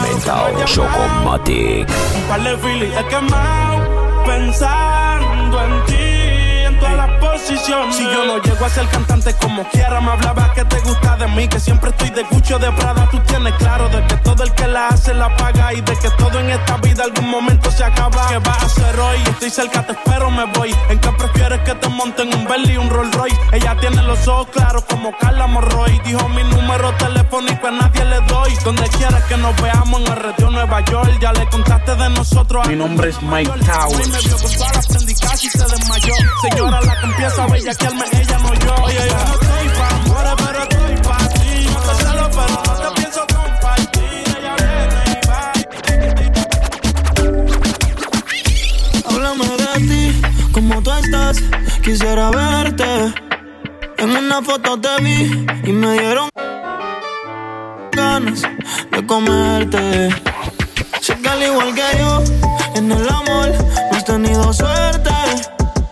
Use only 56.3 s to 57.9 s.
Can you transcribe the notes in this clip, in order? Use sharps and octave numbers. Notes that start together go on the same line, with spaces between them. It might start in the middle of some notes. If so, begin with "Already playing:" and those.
G#3 B3 C#4 F5
D#2 B2 F4 F#4
G3 G#3 D4 D#5
A4 D5
A2 D4
G2